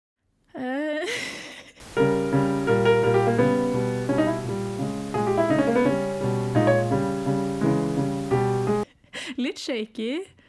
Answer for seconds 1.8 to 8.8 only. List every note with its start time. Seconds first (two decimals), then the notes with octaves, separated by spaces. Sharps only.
1.97 C#3 G3 A#4
2.32 C#3 G3
2.67 A#2 G3 A#4
2.85 A#4
3.03 A#2 G3 A#4
3.14 G4
3.27 A#3
3.38 C#3 G3 B3
3.73 B2 G3
4.09 B2 G3 C#4
4.18 D#4
4.27 E4
4.44 A#2
4.49 G3
4.79 C#3 G#3
5.14 A#2 G#3 G#4
5.27 G4
5.37 E4
5.49 C#3 D#4
5.54 G#3 C#4
5.67 A#3
5.76 B3
5.84 C#3 G3 C#4
6.21 B2 G3
6.55 A#2 G#3 D#4
6.67 C#5
6.91 C#3 G3
7.26 C#3 G3
7.61 C#3 E3 G#3
7.97 C#3 G3
8.31 B2 G3 G4
8.67 G#3 G#4